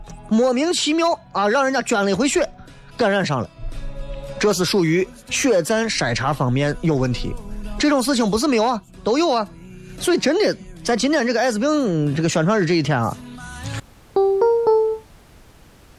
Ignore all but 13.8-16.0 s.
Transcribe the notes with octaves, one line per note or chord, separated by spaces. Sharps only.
G4
A#4
A4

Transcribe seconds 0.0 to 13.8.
莫名其妙啊，让人家捐了一回血，感染上了，这是属于血站筛查方面有问题。这种事情不是没有啊，都有啊。所以真的，在今天这个艾滋病这个宣传日这一天啊。